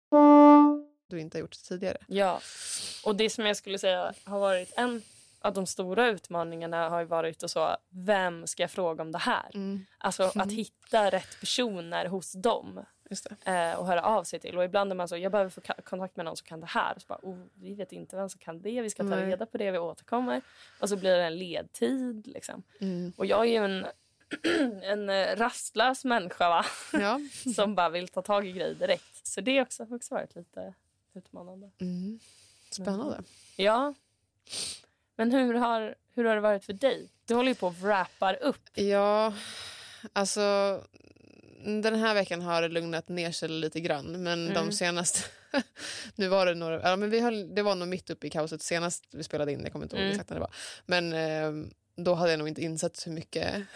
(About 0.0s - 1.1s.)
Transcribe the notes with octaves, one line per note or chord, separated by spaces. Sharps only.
D4